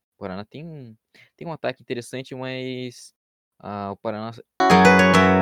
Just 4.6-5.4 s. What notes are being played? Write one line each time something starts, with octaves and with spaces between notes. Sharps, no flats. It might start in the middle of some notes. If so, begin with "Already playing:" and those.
Already playing: C#4 E4 F#4
F#2 F#3 G#4
B4
C#5
F#2 F#3 E5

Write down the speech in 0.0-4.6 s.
Paraná tem um, tem um ataque interessante, mas ah, o Paraná